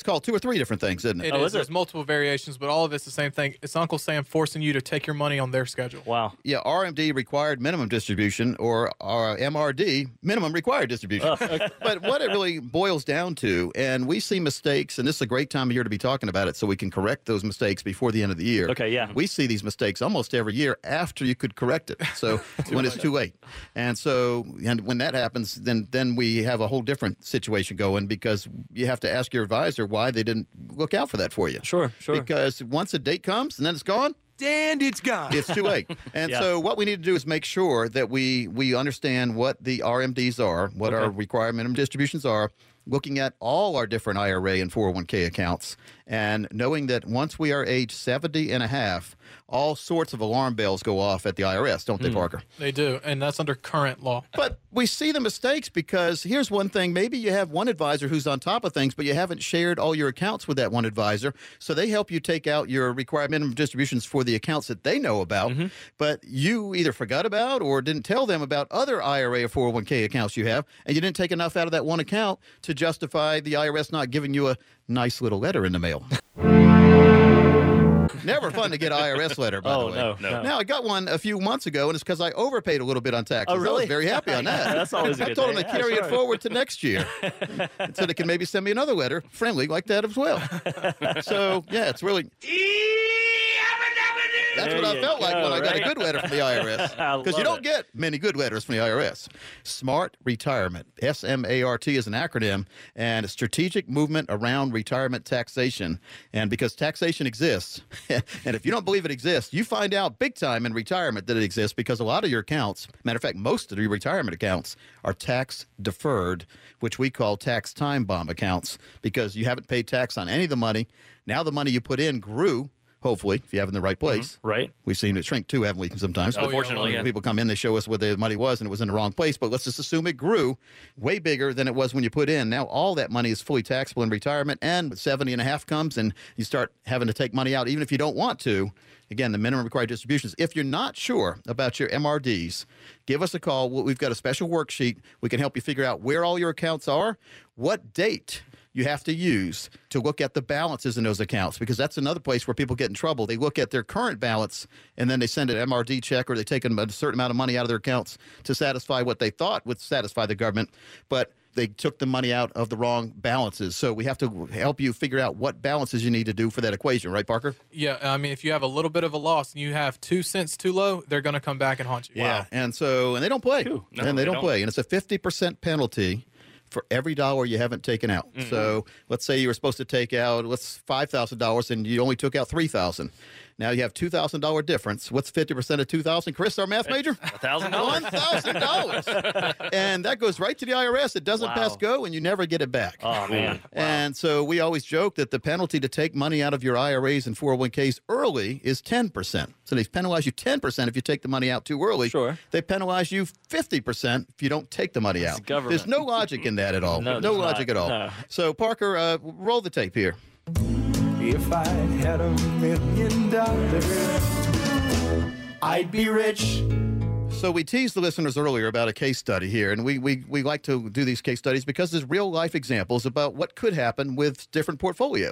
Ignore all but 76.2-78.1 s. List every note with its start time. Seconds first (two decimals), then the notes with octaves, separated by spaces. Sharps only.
76.38 F2 D3 F3 A3
77.77 E2